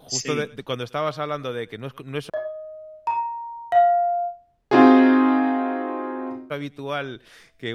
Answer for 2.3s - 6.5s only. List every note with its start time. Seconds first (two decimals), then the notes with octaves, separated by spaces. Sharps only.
2.34 D#5
3.07 A#5
3.72 F5
4.71 C4 D#4 F4 F#4 G#4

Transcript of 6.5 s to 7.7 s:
habitual que